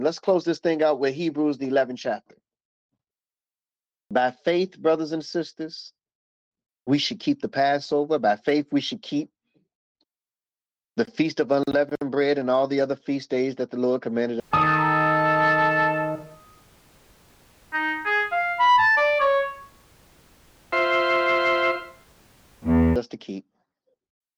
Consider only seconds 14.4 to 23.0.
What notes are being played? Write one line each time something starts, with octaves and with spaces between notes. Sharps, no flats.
D#3 A4 A5 D#6
D#4
G#4
F5
B5
A5
D5
C#5
F4 C5 E5 C6
E2